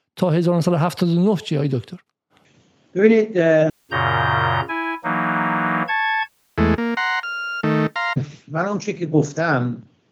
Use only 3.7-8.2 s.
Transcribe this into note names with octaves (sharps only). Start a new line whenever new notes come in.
F#2 A#2 C#3 A#5 G6
E4 G#5
E3 F#3 A#3 D#4
A5 C#6 G#6
E2 G#3 A3
A#3
F#5 A#5 C6
F6
D#3 A3
F5 A#5 C6